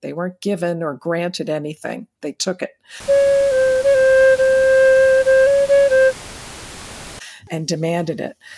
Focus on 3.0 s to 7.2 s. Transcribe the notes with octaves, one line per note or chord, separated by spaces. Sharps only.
C#5
C5
C#5
C5
C5
C5
C#5
C#5
C5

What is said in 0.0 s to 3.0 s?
They weren't given or granted anything. They took it